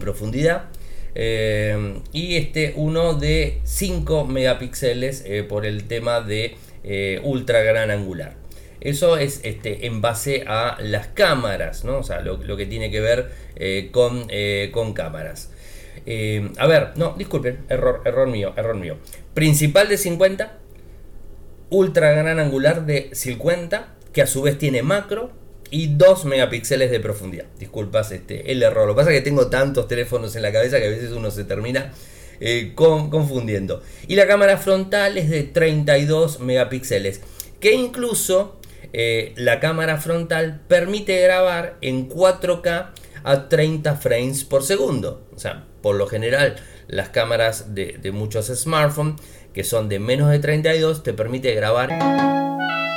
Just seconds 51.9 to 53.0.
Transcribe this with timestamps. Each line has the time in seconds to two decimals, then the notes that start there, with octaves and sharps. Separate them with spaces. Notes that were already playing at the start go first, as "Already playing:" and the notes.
Already playing: E3 G#5
52.00 C#4
52.18 C#4
52.58 F#5
52.69 E5